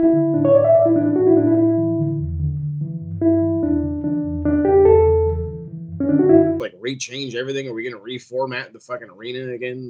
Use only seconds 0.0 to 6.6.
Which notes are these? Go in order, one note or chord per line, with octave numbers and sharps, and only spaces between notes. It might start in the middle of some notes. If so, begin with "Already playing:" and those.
Already playing: E4
D3
A2 D4
C#5
A2 D5
E5
A2 D5
E4
E3 D4
D4
A2 F#4
E4
A2 D4
E4
A2 E4
E3
D3
E2
D3
D3
E3
G2
G2 E4
E3
E2 D4
C#3
E3 D4
E2
C#3 D4
E2 G4
E2 A4
C#3
E3
E3
E3
F#2
C#4
D3 D4
F#4
F#2 E4